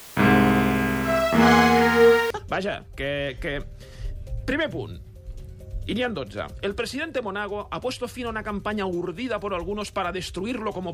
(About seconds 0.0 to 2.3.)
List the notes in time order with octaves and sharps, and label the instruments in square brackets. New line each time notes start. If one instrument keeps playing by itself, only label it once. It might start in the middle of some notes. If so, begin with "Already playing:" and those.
[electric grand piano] C2 G#2
[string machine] E5
[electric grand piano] E2 A#3 [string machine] F#5 G#5 C6
[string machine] A#4